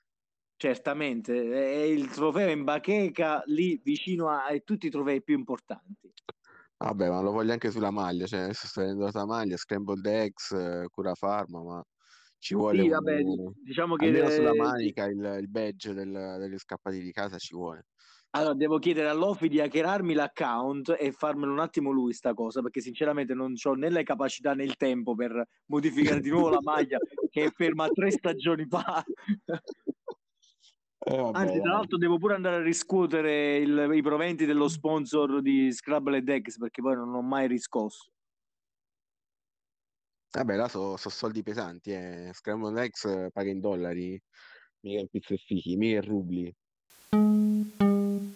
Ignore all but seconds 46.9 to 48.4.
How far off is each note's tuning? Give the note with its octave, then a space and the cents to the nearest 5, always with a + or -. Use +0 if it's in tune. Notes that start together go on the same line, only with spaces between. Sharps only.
G#3 +30
G3 +45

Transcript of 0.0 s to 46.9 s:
Certamente, è il trofeo in bacheca lì vicino a, a tutti i trofei più importanti. Vabbè, ma lo voglio anche sulla maglia, cioè adesso sto vedendo la maglia, Scrambled Eggs, eh, Cura Farma, ma ci vuole Sì, un- vabbè, diciamo che almeno sulla eh, manica il, il badge del- degli scappati di casa ci vuole. allora devo chiedere all'Ofi di hackerarmi l'account e farmelo un attimo lui sta cosa, perché sinceramente non ho né le capacità né il tempo per modificare di nuovo la maglia che è ferma tre stagioni fa. Eh, vabbè, Anzi, tra l'altro devo pure andare a riscuotere il- i proventi dello sponsor di Scrabble Dex perché poi non ho mai riscosso. Vabbè, là sono soldi pesanti, eh. Scrambled Eggs eh, paga in dollari, mica in pizza e fichi, mica in rubli.